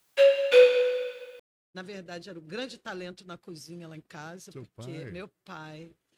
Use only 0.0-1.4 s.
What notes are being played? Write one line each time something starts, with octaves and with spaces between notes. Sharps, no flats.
C#5
B4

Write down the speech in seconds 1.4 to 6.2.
na verdade, era o grande talento na cozinha lá em casa. Seu porque pai? meu pai.